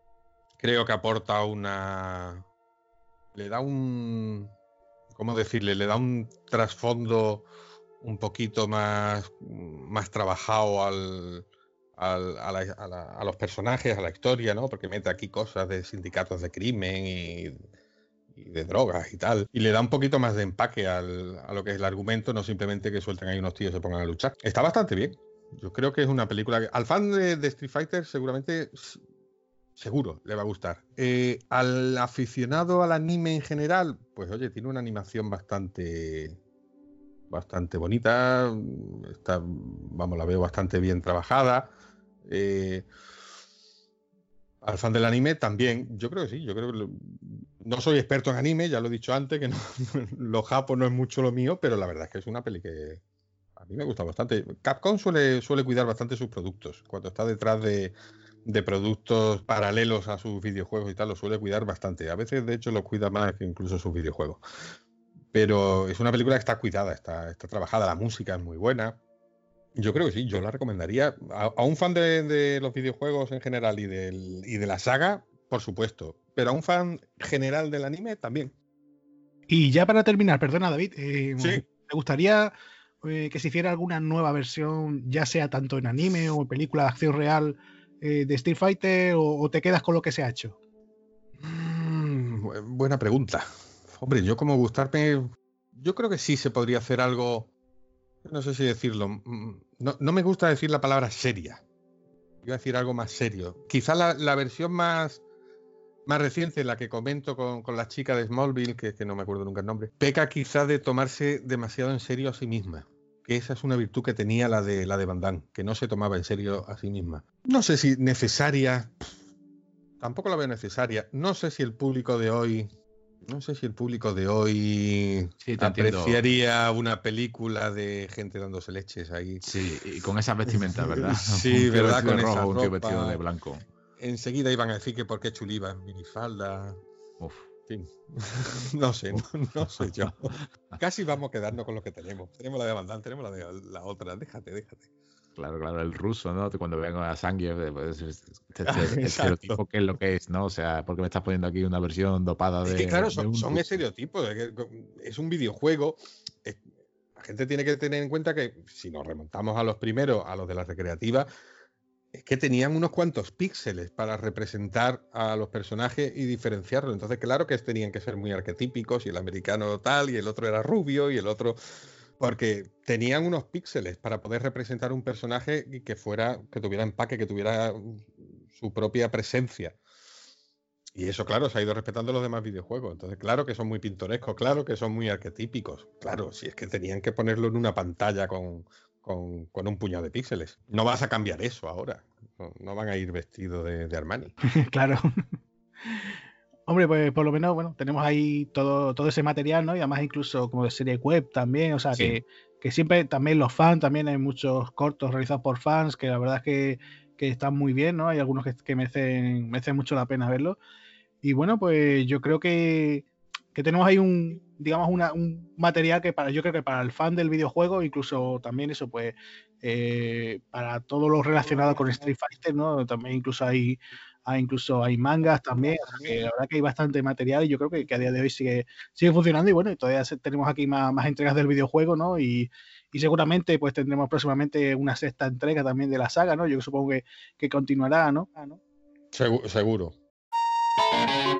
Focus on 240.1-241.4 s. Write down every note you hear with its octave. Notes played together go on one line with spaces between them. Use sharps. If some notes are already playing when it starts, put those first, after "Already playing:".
A#5
A4 E5 B5
A#3 D4
C#4 G#4
F#4